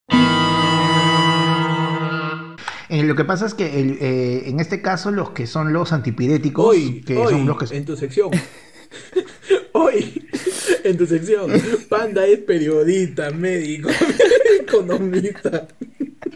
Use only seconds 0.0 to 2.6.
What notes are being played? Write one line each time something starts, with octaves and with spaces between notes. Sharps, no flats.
G#1 D#3 E3 B3 B5